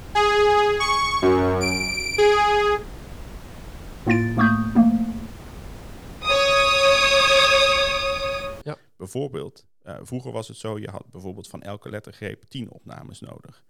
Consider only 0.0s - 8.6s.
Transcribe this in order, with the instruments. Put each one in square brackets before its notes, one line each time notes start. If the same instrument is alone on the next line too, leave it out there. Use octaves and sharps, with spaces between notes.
[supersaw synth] G#4
C#6
F#2
D7
G#4
[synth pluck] A2 A#3 F4 A6 D7
A2 A3 A#3 C#6 D#6 G6
F3 A3 A#3 D#4
[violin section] C#5 D#6